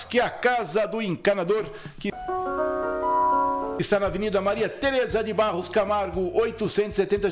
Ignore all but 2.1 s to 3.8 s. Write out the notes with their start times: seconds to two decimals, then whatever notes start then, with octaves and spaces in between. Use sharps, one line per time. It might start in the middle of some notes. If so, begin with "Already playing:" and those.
2.12 F#5
2.28 F#4
2.46 C#4
2.57 D#4
2.83 A#4
3.02 B5
3.32 C#4
3.62 A3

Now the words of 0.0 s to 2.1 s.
que é a casa do encanador, que